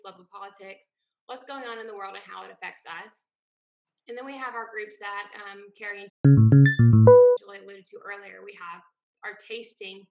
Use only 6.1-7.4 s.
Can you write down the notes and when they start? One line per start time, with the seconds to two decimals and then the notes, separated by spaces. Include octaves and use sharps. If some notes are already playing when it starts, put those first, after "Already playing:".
6.25 C#3
6.37 A2
6.52 C#3
6.66 A6
6.79 A#2
6.93 A2
7.07 B4